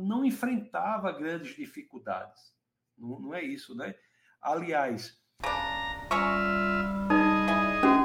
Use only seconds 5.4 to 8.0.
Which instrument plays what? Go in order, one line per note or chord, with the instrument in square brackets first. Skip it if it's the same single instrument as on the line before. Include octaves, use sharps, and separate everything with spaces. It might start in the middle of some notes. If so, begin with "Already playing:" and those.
[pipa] C#3 D4 [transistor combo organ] A#5
[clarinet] G3 [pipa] C#4 A#5 C#6 [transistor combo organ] F4 E5
[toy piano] D#4 [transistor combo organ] G#4 D#5
[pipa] E4 G#5
[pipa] E3 [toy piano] C#4 F#4